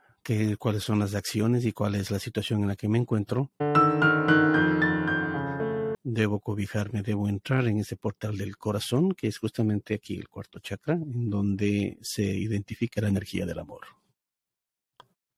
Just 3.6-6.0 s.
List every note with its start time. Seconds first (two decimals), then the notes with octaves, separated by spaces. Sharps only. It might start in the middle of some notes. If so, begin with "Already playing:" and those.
Already playing: D3
3.75 D#3 E6
4.02 D#3 F6
4.28 D#3 F#6
4.54 F2 G6
4.82 F2 A6
5.07 F2 G6
5.34 C#3
5.60 A3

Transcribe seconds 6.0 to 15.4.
debo cobijarme, debo entrar en ese portal del corazón, que es justamente aquí el cuarto chakra, en donde se identifica la energía del amor.